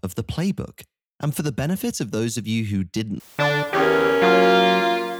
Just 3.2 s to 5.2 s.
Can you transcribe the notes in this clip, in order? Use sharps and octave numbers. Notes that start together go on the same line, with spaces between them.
D3 D4
E2 C#4 G4 A#4
F#3 A#3 F4